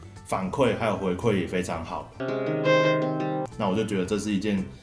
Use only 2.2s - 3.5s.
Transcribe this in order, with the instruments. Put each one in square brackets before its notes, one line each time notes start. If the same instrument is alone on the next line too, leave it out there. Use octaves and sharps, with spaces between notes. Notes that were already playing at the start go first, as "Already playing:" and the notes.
Already playing: [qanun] C3 C#4
G#3
D#3
[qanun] D#3 [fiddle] C5
[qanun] D#3
C4
G3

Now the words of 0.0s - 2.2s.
反馈还有回馈也非常好。